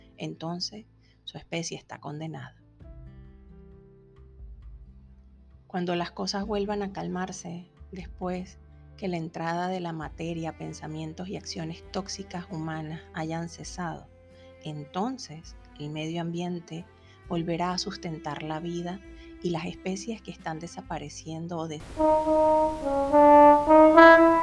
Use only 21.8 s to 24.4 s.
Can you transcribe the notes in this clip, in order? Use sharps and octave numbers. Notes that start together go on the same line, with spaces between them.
D#4
D#4
C#4
D4
D#4
E4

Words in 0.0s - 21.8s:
entonces su especie está condenada. Cuando las cosas vuelvan a calmarse después que la entrada de la materia, pensamientos y acciones tóxicas humanas hayan cesado, entonces el medio ambiente volverá a sustentar la vida y las especies que están desapareciendo